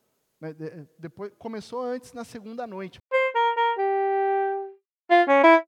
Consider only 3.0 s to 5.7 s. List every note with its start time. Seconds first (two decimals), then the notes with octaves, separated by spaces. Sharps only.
3.13 C5
3.35 A#4
3.57 A#4
3.78 G4
5.10 F4
5.27 C#4
5.43 E4